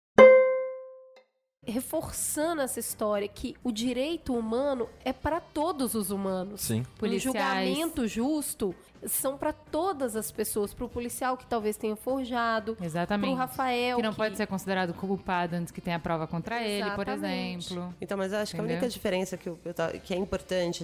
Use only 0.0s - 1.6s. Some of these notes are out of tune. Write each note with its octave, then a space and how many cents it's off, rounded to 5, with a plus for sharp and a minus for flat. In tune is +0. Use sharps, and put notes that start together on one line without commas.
C5 -10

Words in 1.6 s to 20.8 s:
reforçando essa história que o direito humano é para todos os humanos. Sim. Um Policiais. julgamento justo são para todas as pessoas, para o policial que talvez tenha forjado, Exatamente. para o Rafael Que não pode ser considerado culpado antes que tenha prova contra ele, por Exatamente. exemplo. Então, mas eu acho que a Entendeu? única diferença que, eu, que é importante